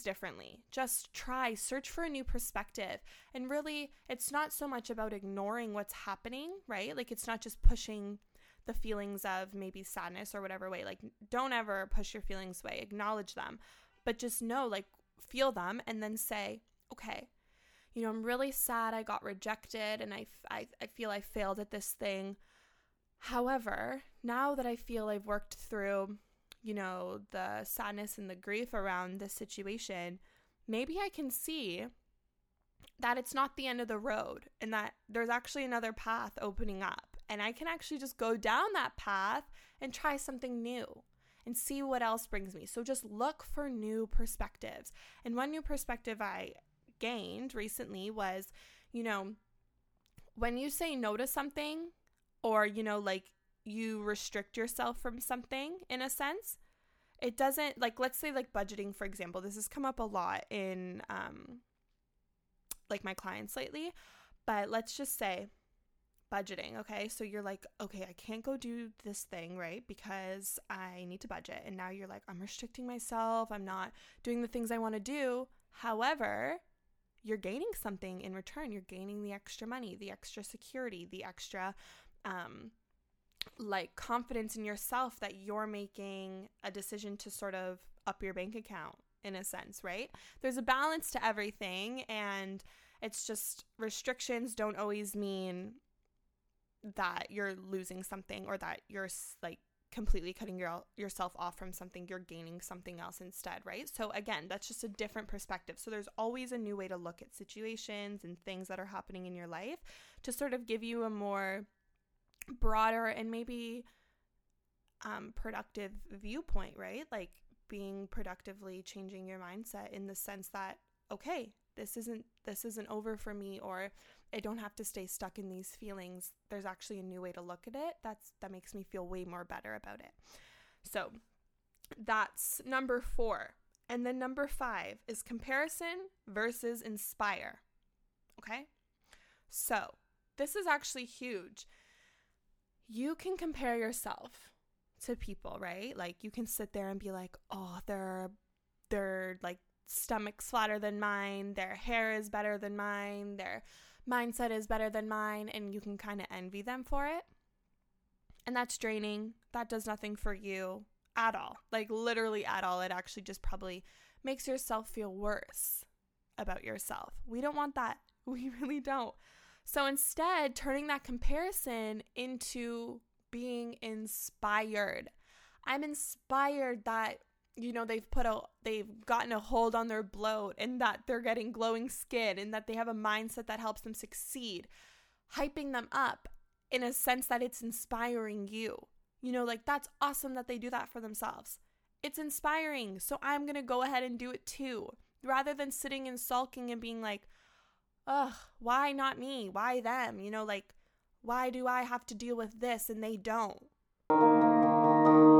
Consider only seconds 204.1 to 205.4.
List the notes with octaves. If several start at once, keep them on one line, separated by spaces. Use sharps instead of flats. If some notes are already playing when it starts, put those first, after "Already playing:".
Already playing: D#3 A#4 C5
A#3
A#3
D#3
D#3
D#3 D#5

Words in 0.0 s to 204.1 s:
differently. Just try search for a new perspective. And really it's not so much about ignoring what's happening right? Like it's not just pushing the feelings of maybe sadness or whatever way. Like, don't ever push your feelings away, acknowledge them, but just know, like, feel them and then say, okay, you know, I'm really sad I got rejected and I, I, I feel I failed at this thing. However, now that I feel I've worked through, you know, the sadness and the grief around this situation, maybe I can see that it's not the end of the road and that there's actually another path opening up and I can actually just go down that path and try something new and see what else brings me. So just look for new perspectives. And one new perspective I gained recently was, you know, when you say no to something or, you know, like you restrict yourself from something in a sense, it doesn't like let's say like budgeting for example. This has come up a lot in um like my clients lately, but let's just say budgeting, okay? So you're like, okay, I can't go do this thing, right? Because I need to budget. And now you're like, I'm restricting myself. I'm not doing the things I want to do. However, you're gaining something in return. You're gaining the extra money, the extra security, the extra um like confidence in yourself that you're making a decision to sort of up your bank account in a sense, right? There's a balance to everything and it's just restrictions don't always mean that you're losing something or that you're like completely cutting your, yourself off from something, you're gaining something else instead, right? So, again, that's just a different perspective. So, there's always a new way to look at situations and things that are happening in your life to sort of give you a more broader and maybe um, productive viewpoint, right? Like being productively changing your mindset in the sense that, okay, this isn't this isn't over for me or I don't have to stay stuck in these feelings. There's actually a new way to look at it. That's that makes me feel way more better about it. So, that's number 4. And then number 5 is comparison versus inspire. Okay? So, this is actually huge. You can compare yourself to people, right? Like you can sit there and be like, "Oh, they're they're like stomach's flatter than mine, their hair is better than mine, their mindset is better than mine, and you can kind of envy them for it. And that's draining. That does nothing for you at all. Like, literally at all. It actually just probably makes yourself feel worse about yourself. We don't want that. We really don't. So instead, turning that comparison into being inspired. I'm inspired that you know they've put a they've gotten a hold on their bloat and that they're getting glowing skin and that they have a mindset that helps them succeed. Hyping them up in a sense that it's inspiring you. You know like that's awesome that they do that for themselves. It's inspiring so i'm going to go ahead and do it too. Rather than sitting and sulking and being like ugh why not me? Why them? You know like why do i have to deal with this and they don't?